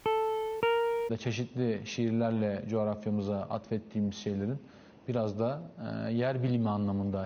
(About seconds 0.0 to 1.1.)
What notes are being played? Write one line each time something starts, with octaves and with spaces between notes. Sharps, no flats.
A4
A#4